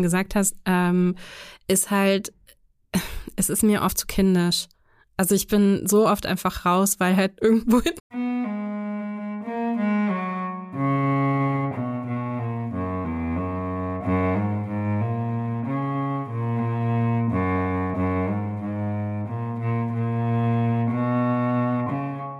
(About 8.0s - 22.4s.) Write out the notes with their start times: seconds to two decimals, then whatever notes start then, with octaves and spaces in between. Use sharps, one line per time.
8.13 B3
8.45 G#3
9.43 A#3
9.77 G#3
10.09 F#3
10.75 C#3
11.74 B2
12.06 B2
12.39 A#2
12.72 F#2
13.04 E2
13.37 F#2
14.03 F#2
14.36 G#2
14.68 G#2
15.00 A#2
15.67 C#3
16.31 A#2
17.31 F#2
17.96 F#2
18.29 G#2
18.62 G#2
19.28 A#2
19.59 A#2
19.93 A#2
20.91 B2
21.89 C#3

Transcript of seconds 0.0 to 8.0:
gesagt hast, ähm, ist halt, es ist mir oft zu kindisch. Also ich bin so oft einfach raus, weil halt irgendwo